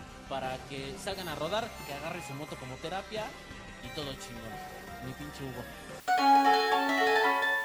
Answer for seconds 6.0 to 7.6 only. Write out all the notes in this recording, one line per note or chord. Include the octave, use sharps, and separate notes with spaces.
F#5
C#4 G#5
G#5
F#4 A4
G#5
C#4 A5
E5
F#4 A4
G#5
A5
C#4 B5
A5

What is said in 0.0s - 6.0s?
para que salgan a rodar, que agarren su moto como terapia y todo chingón. Mi pinche Hugo.